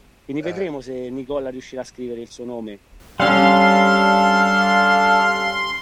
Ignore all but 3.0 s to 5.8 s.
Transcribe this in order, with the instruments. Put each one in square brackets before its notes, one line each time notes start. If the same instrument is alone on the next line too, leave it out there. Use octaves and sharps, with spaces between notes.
[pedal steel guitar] G3 C#4 [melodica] D4 A4 [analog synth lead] F5 [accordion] C6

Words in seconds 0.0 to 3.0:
Quindi eh. vedremo se Nicola riuscirà a scrivere il suo nome